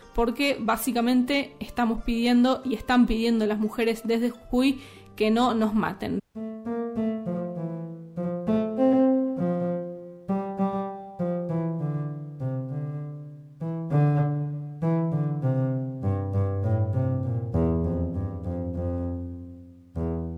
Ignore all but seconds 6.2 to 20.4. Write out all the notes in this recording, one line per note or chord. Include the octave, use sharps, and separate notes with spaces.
A3
A#3
A3
F3
E3
F3
A3
C4
F3
G3
G3
F3
E3
D3
C3
D3
E3
D3
E3
D3
C3
G2
G2
A2
C3
A#2
E2
F2
G2
F2
F2
E2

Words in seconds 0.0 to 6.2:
porque básicamente estamos pidiendo y están pidiendo las mujeres desde Jujuy que no nos maten.